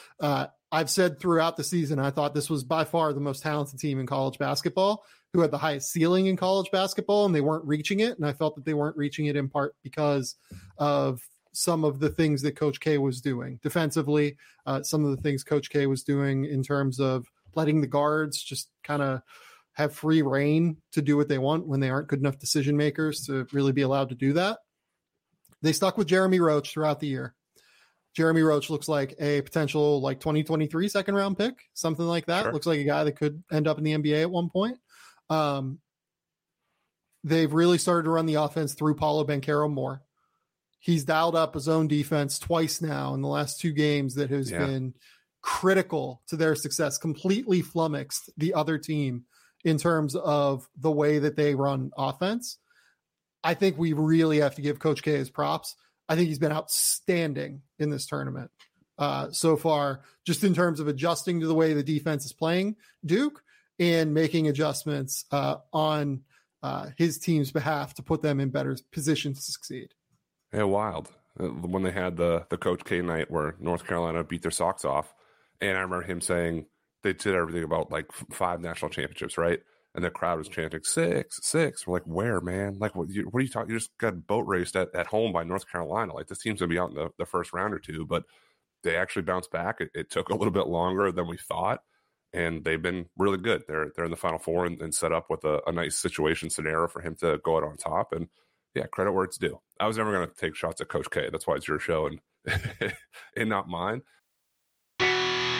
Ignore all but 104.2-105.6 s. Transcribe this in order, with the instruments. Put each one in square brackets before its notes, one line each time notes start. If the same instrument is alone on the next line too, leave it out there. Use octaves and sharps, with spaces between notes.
[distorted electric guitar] B2 E3 [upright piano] F#4 B6 C#7